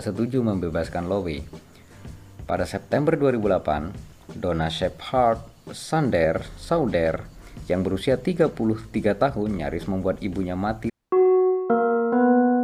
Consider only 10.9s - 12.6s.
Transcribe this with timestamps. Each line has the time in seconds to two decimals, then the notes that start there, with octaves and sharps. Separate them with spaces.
11.12 F#4
11.70 A#3 A#4
12.12 B3 B4